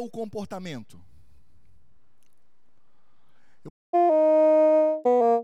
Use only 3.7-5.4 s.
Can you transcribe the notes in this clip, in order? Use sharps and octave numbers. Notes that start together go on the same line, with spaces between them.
F4
D#4
B3
A#3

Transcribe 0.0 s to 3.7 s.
o comportamento. Eu